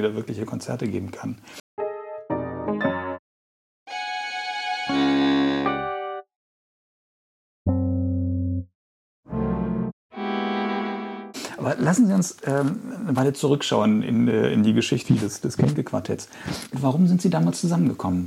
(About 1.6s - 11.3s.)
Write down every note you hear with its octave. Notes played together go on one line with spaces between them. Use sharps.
G#4 A4 D#5
F1 B2 D#4 D5 A#5
D#3 G#3
F#2 C#5 D#5 A6
F#5 G#5
C#2 C#4
G4 D5 F#5
F#2 C4
C2 C3 D#3 F3 F#3 A3
G#3 A#3 B3 E4 F#4 G4